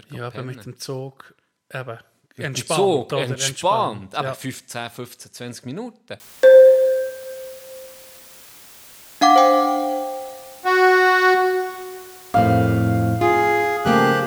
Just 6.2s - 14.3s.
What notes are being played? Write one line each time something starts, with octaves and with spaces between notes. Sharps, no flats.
C5
D4 F5 F#5 D6
C5 G5
F#4
F2 A2 C4 F5
F4 G#4
C#3 F3 A3 A#3 G4 F#6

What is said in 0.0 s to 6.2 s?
Ja, aber mit dem Zug eben entspannt. Zug, oder? entspannt. Aber Ja. 15, 15, 20 Minuten.